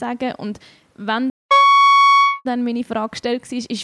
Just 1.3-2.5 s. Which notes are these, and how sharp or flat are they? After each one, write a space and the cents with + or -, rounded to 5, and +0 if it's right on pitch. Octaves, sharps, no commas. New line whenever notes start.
C#6 +10